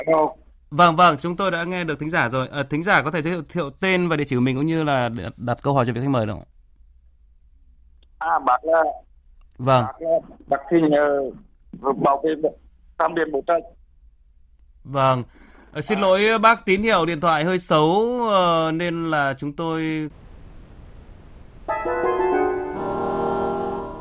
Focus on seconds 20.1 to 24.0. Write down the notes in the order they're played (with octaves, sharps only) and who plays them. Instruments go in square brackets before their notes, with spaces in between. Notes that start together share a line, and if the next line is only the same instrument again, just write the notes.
[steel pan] D#5 E5 G#5 A5
F4 B4 E5 A5
F#4 A#4 G#5 C6
F4 F#4 A5
D4 F4 G#4 F#5 G5
[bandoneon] F#2 A#2 D#3 G3